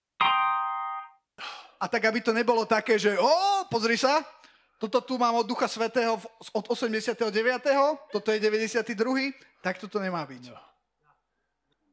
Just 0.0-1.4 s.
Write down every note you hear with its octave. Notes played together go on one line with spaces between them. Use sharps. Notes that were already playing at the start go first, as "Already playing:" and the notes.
G5 A#5 C6 D#6